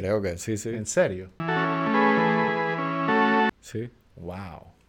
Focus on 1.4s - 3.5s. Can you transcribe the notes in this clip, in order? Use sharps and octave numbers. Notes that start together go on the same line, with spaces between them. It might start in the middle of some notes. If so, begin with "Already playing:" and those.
Already playing: E3
F#4 A4
C#4
A3
G#4 B4
E3
E3
C#4
A3 F#4 A4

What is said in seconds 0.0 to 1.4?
Creo que sí, sí. ¿En serio?